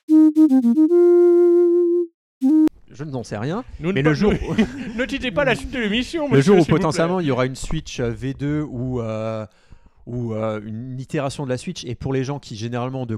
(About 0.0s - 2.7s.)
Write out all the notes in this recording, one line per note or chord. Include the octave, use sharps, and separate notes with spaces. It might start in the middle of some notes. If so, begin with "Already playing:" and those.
D#4
D#4
C4
A#3
D#4
F4
C4
D#4